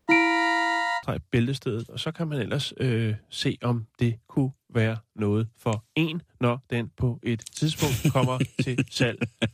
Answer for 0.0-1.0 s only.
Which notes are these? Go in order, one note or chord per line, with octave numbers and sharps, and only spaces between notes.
E4 F5 A#5 B5 D7